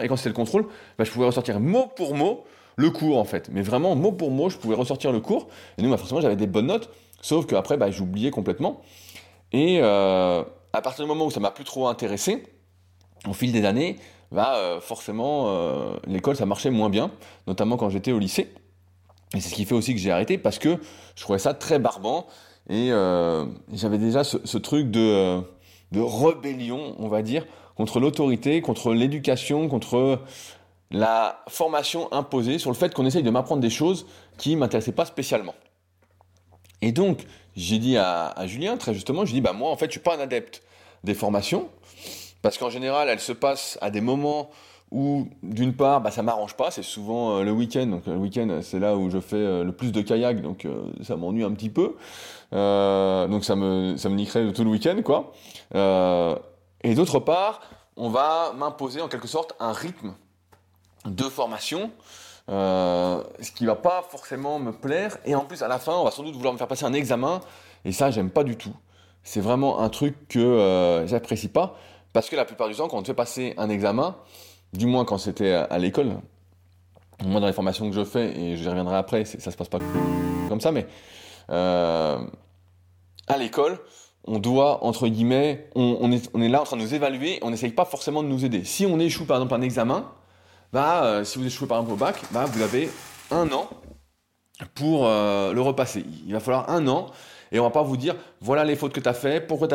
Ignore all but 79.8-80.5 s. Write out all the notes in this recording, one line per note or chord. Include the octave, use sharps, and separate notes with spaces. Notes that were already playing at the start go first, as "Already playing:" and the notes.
Already playing: F2 D3 F3
F2 D3 F3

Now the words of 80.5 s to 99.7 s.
comme ça, mais euh, à l'école, on doit, entre guillemets, on, est, on, est, là en train de nous évaluer, on n'essaye pas forcément de nous aider. Si on échoue par exemple un examen, bah, euh, si vous échouez par exemple au bac, bah, vous avez un an pour euh, le repasser. Il va falloir un an, et on va pas vous dire, voilà les fautes que tu as fait, pourquoi tu